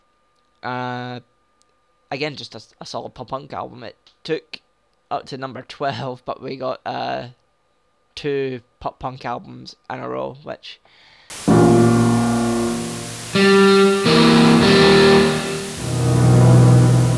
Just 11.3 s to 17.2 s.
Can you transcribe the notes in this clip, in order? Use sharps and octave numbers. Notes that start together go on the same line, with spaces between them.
A1 A#2
G3
E3 A#3
D#2 G3
B1 F2 B2 D#3 E3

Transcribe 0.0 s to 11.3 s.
Uh, again, just a, a solid pop punk album. It took up to number twelve, but we got uh, two pop punk albums in a row, which